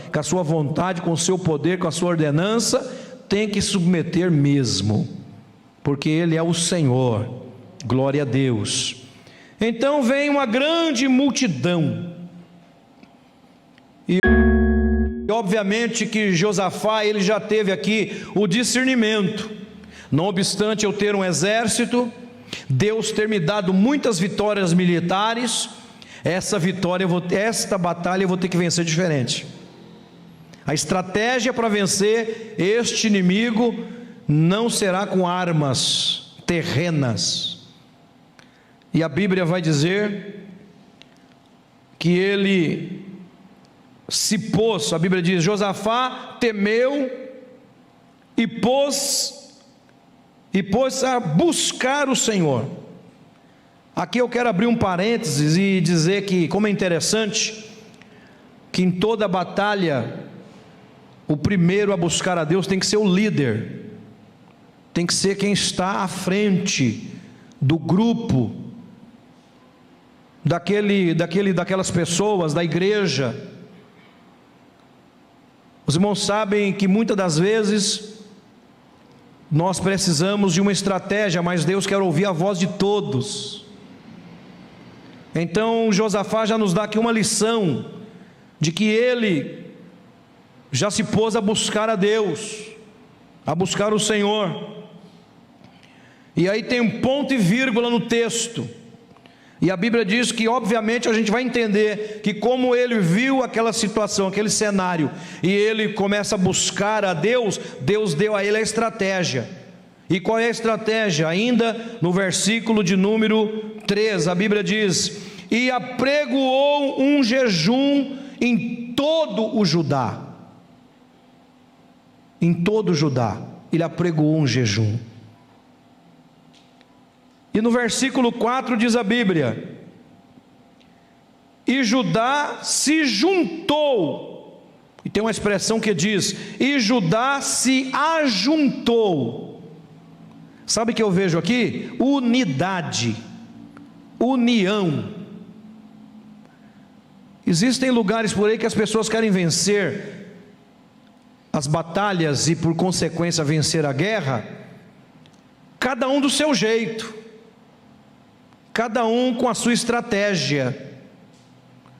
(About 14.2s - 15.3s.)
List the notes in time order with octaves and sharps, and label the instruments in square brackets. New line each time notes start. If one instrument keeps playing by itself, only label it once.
[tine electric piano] C#2 A3 A#3 F#4 G#6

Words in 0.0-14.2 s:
com a sua vontade, com o seu poder, com a sua ordenança, tem que submeter mesmo porque Ele é o Senhor, glória a Deus. Então vem uma grande multidão, e